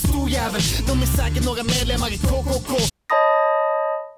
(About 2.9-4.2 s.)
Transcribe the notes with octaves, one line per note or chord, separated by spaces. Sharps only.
C#5 D#5 A5 B5 D#6 A#6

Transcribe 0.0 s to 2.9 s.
stor jävel. De är säkert några medlemmar i KKK